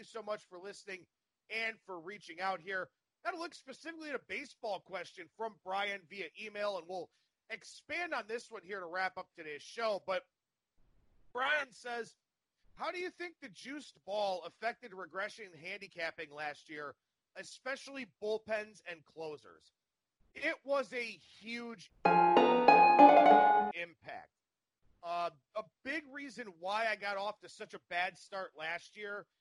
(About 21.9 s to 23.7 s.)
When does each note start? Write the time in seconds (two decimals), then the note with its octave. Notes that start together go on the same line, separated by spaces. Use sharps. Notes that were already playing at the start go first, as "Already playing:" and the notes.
22.05 F3 G#5
22.36 B3 A#5
22.68 F3 G#5
22.99 D4 G#5
23.09 F#5
23.16 F5
23.26 G#3 F#5